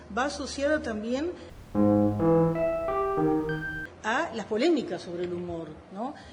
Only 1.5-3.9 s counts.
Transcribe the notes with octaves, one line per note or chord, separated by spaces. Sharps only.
G#2
E3
E5
G4
D#3
G6